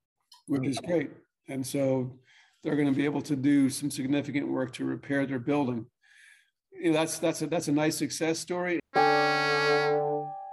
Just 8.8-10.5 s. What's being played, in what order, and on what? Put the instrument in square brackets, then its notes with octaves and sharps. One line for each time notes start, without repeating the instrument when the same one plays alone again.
[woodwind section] D3 [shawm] C#4 [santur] D5 G5 G#5